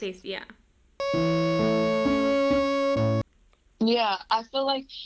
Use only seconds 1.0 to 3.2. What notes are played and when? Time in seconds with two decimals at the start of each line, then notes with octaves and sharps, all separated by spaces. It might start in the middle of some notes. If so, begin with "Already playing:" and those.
Already playing: C#5
1.13 E3
1.59 A3
2.05 C#4
2.50 C#4
2.96 A2 C#5